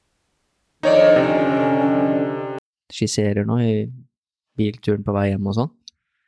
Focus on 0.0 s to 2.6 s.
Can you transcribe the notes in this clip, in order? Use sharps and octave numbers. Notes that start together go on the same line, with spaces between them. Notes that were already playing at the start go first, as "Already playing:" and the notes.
F2 D3 D#3 D#4 C#5 D5
C3 C#4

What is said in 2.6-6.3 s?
skisserer nå i bilturen på vei hjem og sånn.